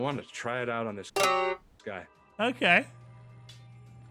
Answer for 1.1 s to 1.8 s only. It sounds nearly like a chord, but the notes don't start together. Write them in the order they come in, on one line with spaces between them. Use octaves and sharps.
G4 G3 F#3